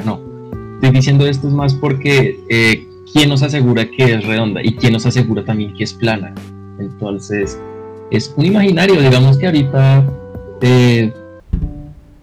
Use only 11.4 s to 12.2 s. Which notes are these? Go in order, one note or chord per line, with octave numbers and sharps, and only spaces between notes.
C#3
D3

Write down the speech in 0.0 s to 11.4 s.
No. Estoy diciendo esto es más porque eh, ¿quién nos asegura que es redonda? ¿Y quién nos asegura también que es plana? Entonces, es un imaginario, digamos que ahorita eh,